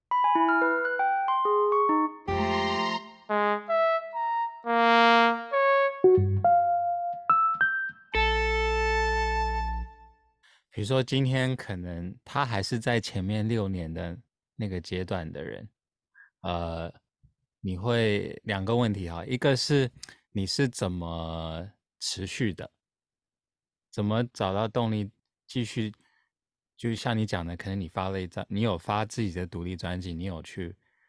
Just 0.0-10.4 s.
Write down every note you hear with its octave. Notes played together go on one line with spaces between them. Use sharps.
B5
G#5
E4
F6
B4
F#6
G5
C6
G#4
C#6
D#4
F2 F3 G#3 A3 G4 A#5 C6
G#3
E5
A#5
A#3
C#5
F#4
G2
F5
E6
G6
A#1 A4 A5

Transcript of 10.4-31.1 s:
比如说今天可能他还是在前面六年的那个阶段的人，呃，你会两个问题哈，一个是你是怎么持续的，怎么找到动力继续？就像你讲的，可能你发了一张，你有发自己的独立专辑，你有去。